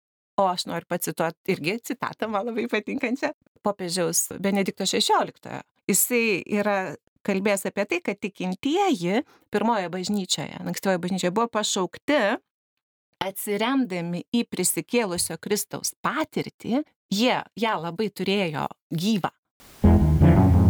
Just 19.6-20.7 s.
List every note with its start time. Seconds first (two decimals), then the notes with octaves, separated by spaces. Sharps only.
19.84 A1 E2 G#3
20.01 D#2
20.21 F2 D3 E3 F3
20.35 F#2 A#2 C#4
20.50 F2 G#2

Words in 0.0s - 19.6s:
O aš noriu pacituoti irgi citatą, man labai patinkančią, popiežiaus Benedikto XVI. Jisai yra kalbėjęs apie tai, kad tikintieji pirmoje bažnyčioje, ankstyvoje bažnyčioje buvo pašaukti atsiremdami į prisikėlusio Kristaus patirtį, jie ją labai turėjo gyvą,